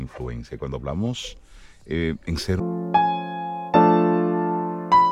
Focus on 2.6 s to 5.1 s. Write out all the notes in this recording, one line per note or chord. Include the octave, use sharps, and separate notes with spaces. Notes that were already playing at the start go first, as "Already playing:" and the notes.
Already playing: F3 A3 C#4 F4
G#5
F3 A3 D4 F4 A5
B5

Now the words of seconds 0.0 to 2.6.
influencia? Cuando hablamos eh, en ser